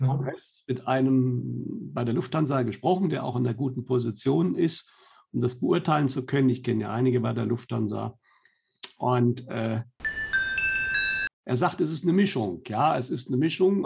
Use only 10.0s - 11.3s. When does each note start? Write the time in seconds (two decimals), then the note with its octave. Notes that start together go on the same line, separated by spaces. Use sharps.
10.05 A6
10.33 G6
10.58 E7
10.76 E7
10.94 G#6